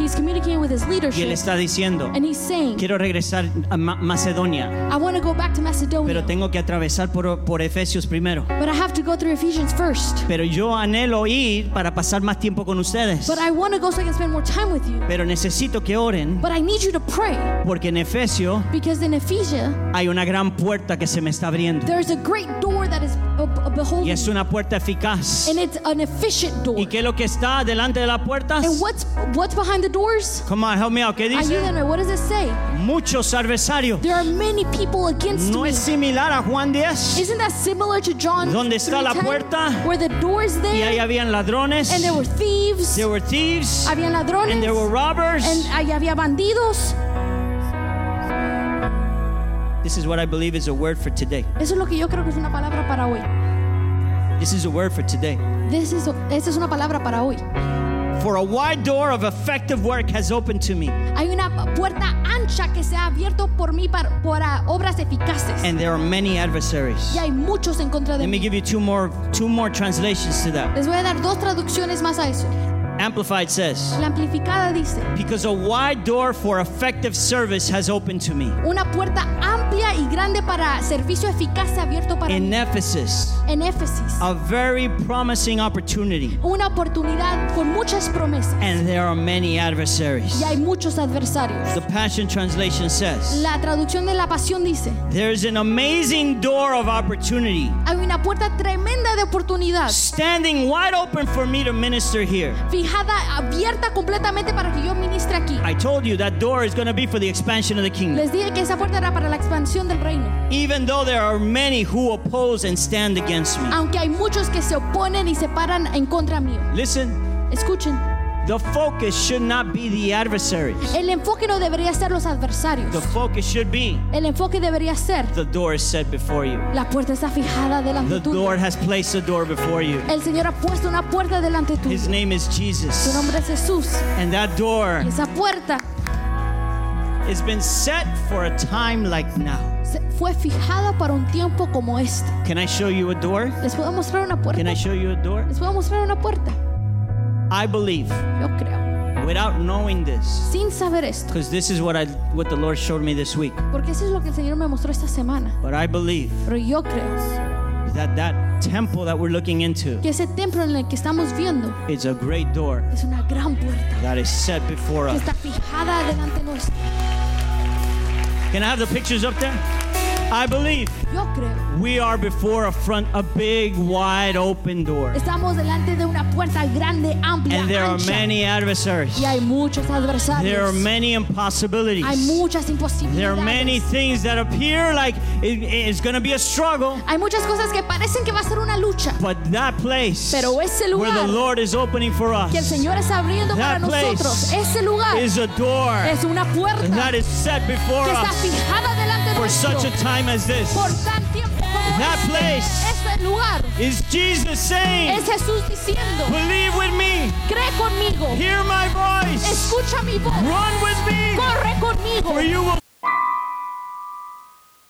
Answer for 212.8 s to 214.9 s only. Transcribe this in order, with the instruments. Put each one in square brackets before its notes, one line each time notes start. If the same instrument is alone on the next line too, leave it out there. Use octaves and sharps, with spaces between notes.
[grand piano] B5 C6 D6 D#6 B6